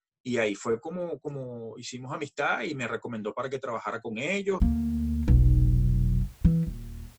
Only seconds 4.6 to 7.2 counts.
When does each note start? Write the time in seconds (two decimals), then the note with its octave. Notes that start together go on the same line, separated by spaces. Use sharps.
4.62 D2 A#3
5.27 F1 B1
6.45 E3
6.67 D#1